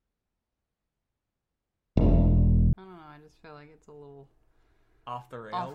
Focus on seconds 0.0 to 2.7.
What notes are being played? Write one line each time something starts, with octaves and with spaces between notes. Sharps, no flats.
E1